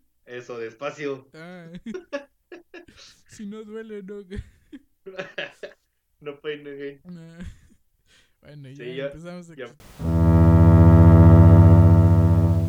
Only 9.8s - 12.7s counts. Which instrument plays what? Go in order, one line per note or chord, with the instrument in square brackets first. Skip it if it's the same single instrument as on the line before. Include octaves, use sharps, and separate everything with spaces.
[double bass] E2 G2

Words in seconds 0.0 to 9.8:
Eso, despacio. Ah. si no duele, no. No güey. Ah. Bueno, ya, Sí, ya- empezamos a ya.